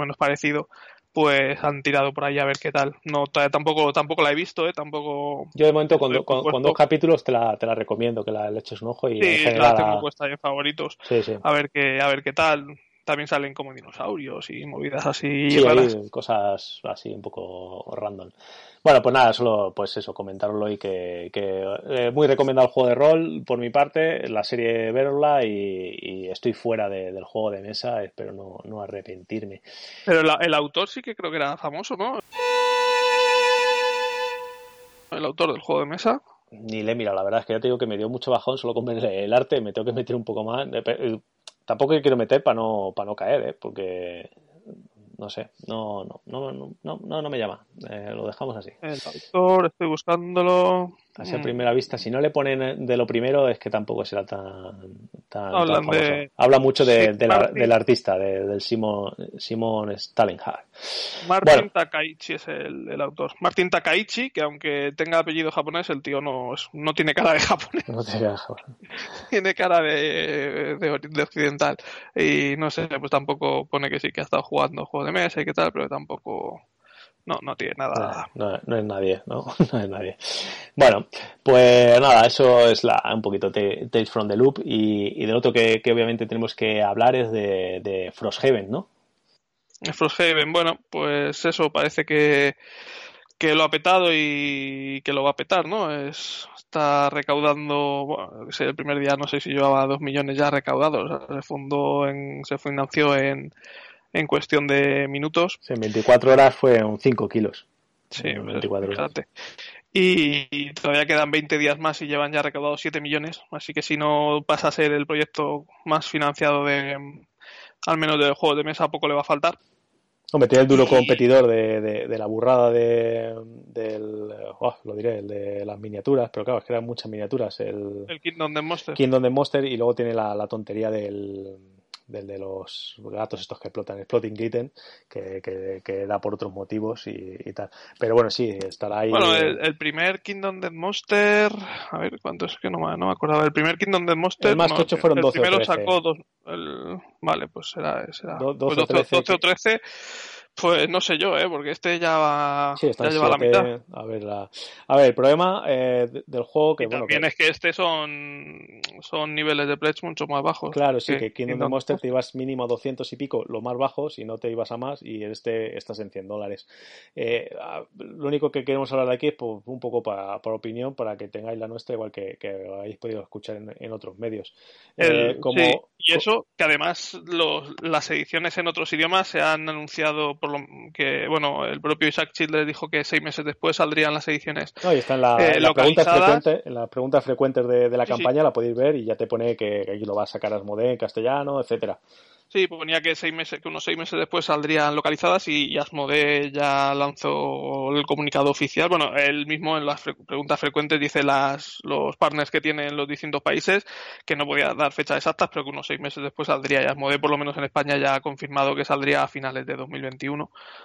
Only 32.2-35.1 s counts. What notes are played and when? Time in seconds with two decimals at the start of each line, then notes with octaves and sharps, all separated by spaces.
32.37 B4 A5